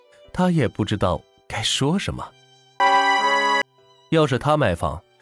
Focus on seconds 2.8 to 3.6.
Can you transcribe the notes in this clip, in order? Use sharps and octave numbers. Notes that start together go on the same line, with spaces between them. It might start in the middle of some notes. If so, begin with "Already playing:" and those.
Already playing: C#4 G4 C#5 G5 B5
G#3 C#4 G#4 C#5 B5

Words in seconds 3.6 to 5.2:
要是他买房，